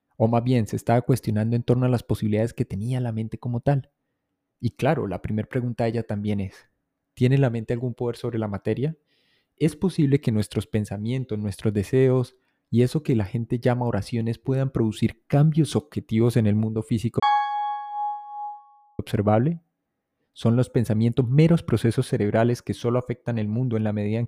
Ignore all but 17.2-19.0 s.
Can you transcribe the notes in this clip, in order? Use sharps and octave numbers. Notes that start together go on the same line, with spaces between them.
G#5 C#6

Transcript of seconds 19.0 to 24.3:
observable? ¿Son los pensamientos meros procesos cerebrales que solo afectan el mundo en la medida en